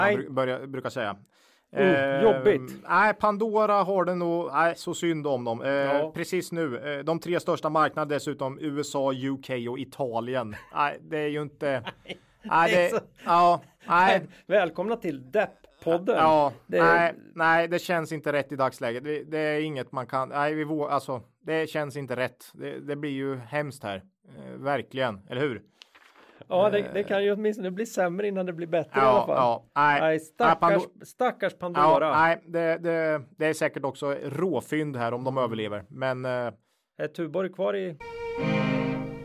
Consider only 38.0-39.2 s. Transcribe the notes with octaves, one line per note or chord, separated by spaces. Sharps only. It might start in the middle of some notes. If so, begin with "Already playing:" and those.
Already playing: A#4
C3 D#3 G#3 C4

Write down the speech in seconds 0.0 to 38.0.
Nej. man börjar, brukar säga. Oh, jobbigt. Nej, Pandora har det nog, nej, så synd om dem. Eh, Ja. Precis nu, eh, de tre största marknaderna dessutom USA, UK och Italien. Nej, det är ju inte... Nej, Det så- ja, nej, Välkomna till Depp-podden. Ja, Det- nej, nej, det känns inte rätt i dagsläget. Det, det är inget man kan, nej, vi vå, alltså, det känns inte rätt. Det, det blir ju hemskt här. Eh, verkligen, eller hur? Ja, det, det kan ju åtminstone bli sämre innan det blir bättre i alla Ja, fall. ja, nej. Nej, Nej, stackars, Pando- stackars Ja, Pandora. nej, det, det, det är säkert också råfynd här om Mm. de överlever. Men eh, Är Tuborg kvar i